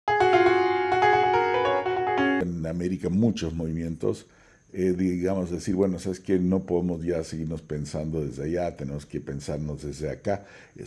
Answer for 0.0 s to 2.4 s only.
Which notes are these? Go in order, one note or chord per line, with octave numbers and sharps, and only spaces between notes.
G#4
F#4
F4
F#4
F#4
G#4
F#4
G#4
A#4
B4
C#5
F#4
F#4
G#4
C#4